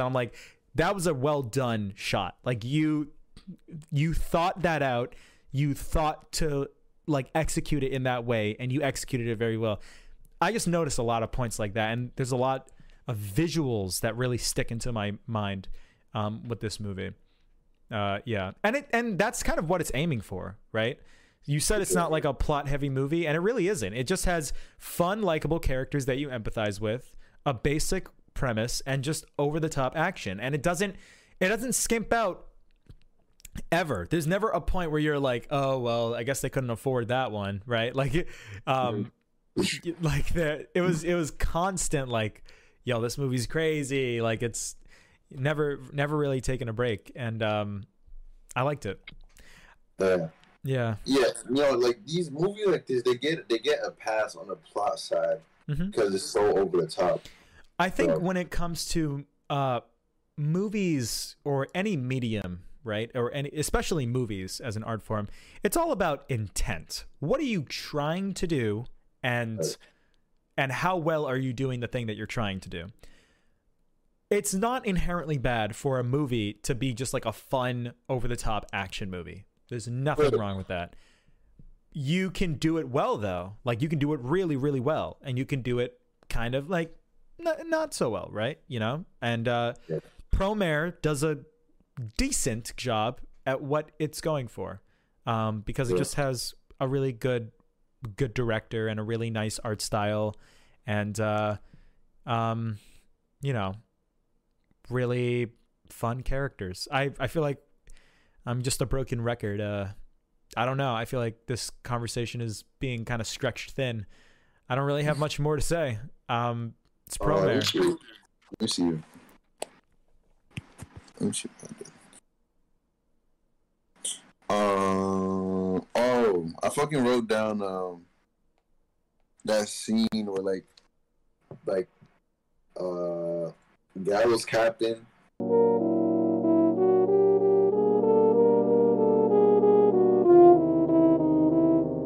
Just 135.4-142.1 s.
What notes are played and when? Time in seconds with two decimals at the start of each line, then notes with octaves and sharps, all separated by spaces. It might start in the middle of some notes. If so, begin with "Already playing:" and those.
Already playing: A#2 F#3 A#3 D4
135.49 A#4
135.80 E4
136.44 E4
136.76 F#4
137.08 G4
137.39 G4
137.71 B2 G3 A#3 D4 G#4
138.03 A4
138.34 A#4
138.66 A#4
138.97 A4
139.29 G#4
139.62 G#4
139.92 F#4
140.24 E2 C3 D#3 F4
140.56 E4
140.88 E4
141.20 D#4
141.51 E4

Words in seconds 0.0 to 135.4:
I'm like, that was a well done shot. Like you, you thought that out. You thought to like execute it in that way, and you executed it very well. I just noticed a lot of points like that, and there's a lot of visuals that really stick into my mind um, with this movie. Uh, yeah, and it and that's kind of what it's aiming for, right? You said it's not like a plot heavy movie, and it really isn't. It just has fun, likable characters that you empathize with, a basic premise, and just over the top action. And it doesn't it doesn't skimp out ever. There's never a point where you're like, oh well, I guess they couldn't afford that one, right? Like, um, like the it was it was constant like, yo, this movie's crazy. Like it's never never really taken a break, and um, I liked it. Uh, Yeah. yeah, you know, like these movies like this, they get they get a pass on the plot side because it's so over the top. I think Yeah. when it comes to uh, movies or any medium, right, or any, especially movies as an art form, it's all about intent. What are you trying to do, and and how well are you doing the thing that you're trying to do? It's not inherently bad for a movie to be just like a fun, over the top action movie. There's nothing wrong with that. You can do it well though. Like you can do it really, really well, and you can do it kind of like not, not so well, right? You know, and uh. Promare does a decent job at what it's going for, um, because it just has a really good, good director and a really nice art style, and uh, um, you know, really fun characters. I I feel like I'm just a broken record. Uh, I don't know. I feel like this conversation is being kind of stretched thin. I don't really have much more to say. Um, it's pro uh, let me see. Let me see. Let me see. Um. Oh, I fucking wrote down um that scene where like like uh Galo's captain